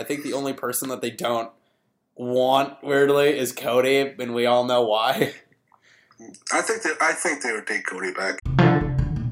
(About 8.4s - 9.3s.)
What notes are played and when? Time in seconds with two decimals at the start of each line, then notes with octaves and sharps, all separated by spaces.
8.45 C3
8.58 F3
8.63 D3
8.81 C3
8.98 D3
9.16 A#2